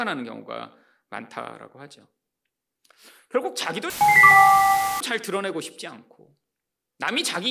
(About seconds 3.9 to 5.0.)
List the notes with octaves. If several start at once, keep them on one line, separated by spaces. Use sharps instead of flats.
G#5
C7
B6
D6
G5